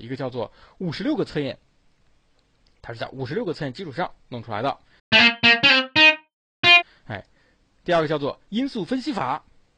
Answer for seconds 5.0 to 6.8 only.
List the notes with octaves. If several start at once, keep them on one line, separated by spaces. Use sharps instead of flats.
A3
A#3
A#3
C#4
C4
D#4
F4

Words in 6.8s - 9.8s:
哎，第二个叫做因素分析法，